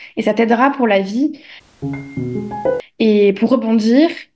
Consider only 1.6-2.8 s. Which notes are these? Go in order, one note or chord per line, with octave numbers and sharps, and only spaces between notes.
C#3
C7
B2
G#3
G#5
B4